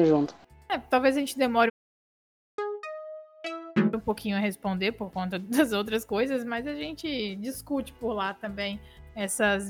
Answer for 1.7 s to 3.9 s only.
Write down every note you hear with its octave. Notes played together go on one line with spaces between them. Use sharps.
G#4
D#5
E4 E5
E3 F#3 G#3 A3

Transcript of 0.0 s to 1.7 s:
junto. É, talvez a gente demore